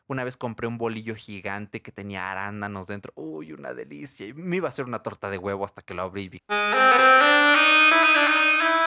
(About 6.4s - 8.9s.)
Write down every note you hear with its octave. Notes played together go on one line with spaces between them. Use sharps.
G#3
C4
B3
C4
D4
D#4
E4
D#4
D4
D#4
E4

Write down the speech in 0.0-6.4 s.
Una vez compré un bolillo gigante que tenía arándanos dentro. Uy, una delicia. Y me iba a hacer una torta de huevo hasta que lo abrí y vi